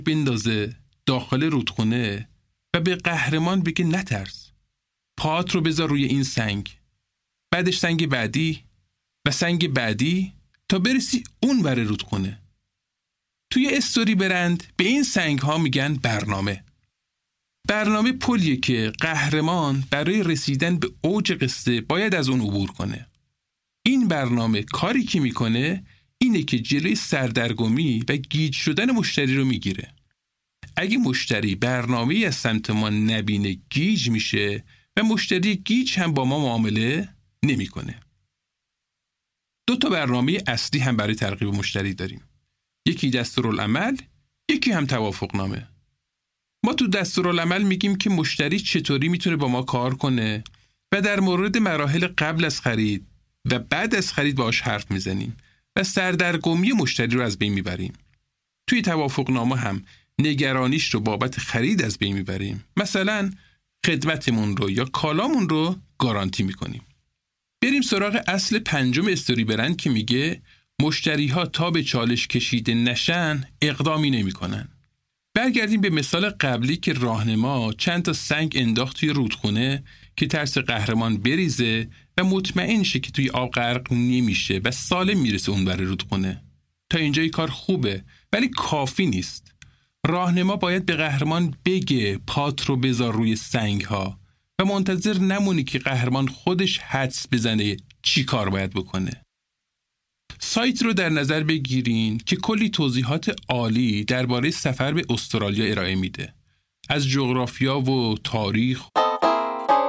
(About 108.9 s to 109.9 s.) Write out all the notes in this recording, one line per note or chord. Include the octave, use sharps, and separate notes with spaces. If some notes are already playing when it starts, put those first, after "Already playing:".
B3 C4 A4 D#5
A#3 C4 E4 G#4 A#4
C#4 D4 G#4 C5 C#5